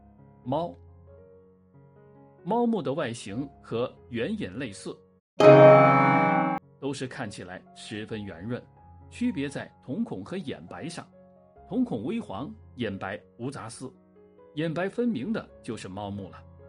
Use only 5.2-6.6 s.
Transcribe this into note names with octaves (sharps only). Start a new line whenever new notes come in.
C#3 E3 F#3 C4 D#4 G#4 D#5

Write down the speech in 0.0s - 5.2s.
猫，猫目的外形和圆眼类似，